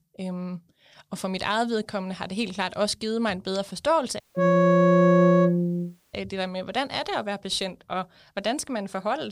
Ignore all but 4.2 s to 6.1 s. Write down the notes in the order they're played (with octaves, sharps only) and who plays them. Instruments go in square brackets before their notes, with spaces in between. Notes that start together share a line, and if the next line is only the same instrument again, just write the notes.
[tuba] F3 [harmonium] C#5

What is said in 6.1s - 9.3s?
af det der med, hvordan er det at være patient, og hvordan skal man forholde